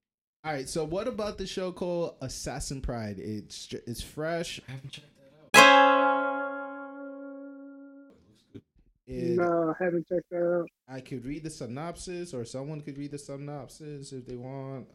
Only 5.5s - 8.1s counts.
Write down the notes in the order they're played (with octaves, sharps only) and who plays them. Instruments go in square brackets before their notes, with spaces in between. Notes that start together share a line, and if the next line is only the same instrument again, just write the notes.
[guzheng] C#4 C5 E5 G#5